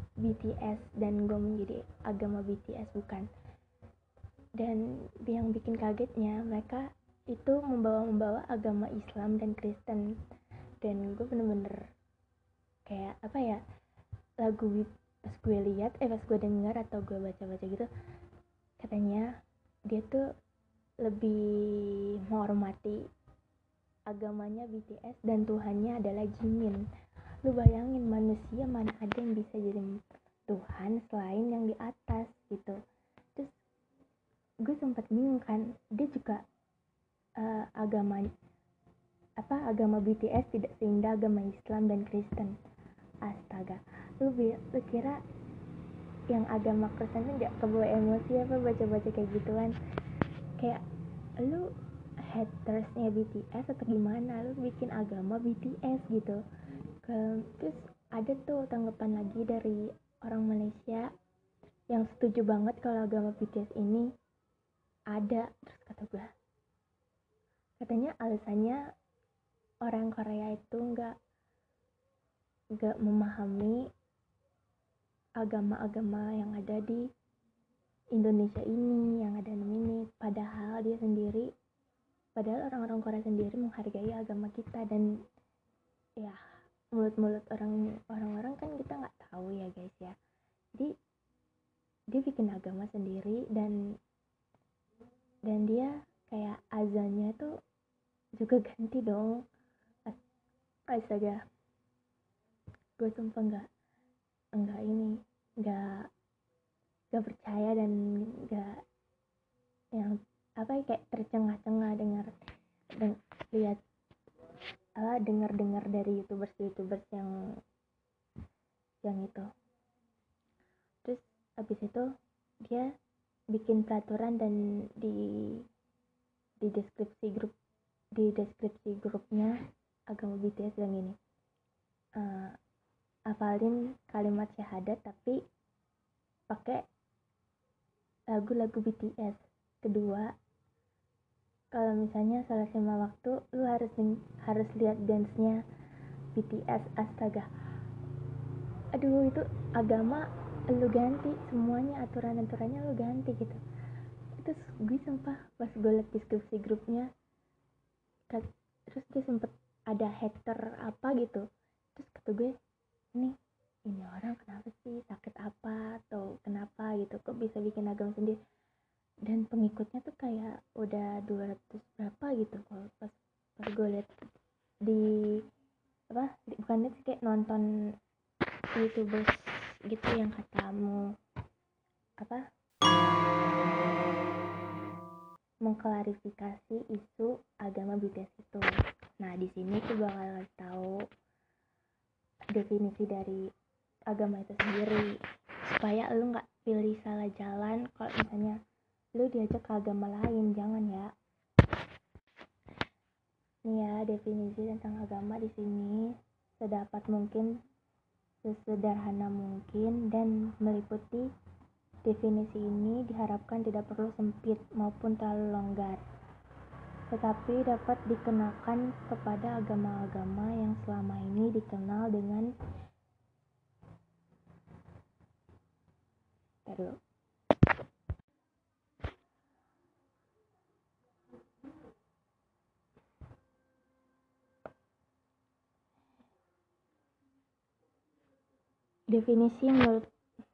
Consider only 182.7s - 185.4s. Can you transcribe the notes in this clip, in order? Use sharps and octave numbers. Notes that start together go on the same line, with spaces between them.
G#2 E3 F3 B5 C#6 D6 G#6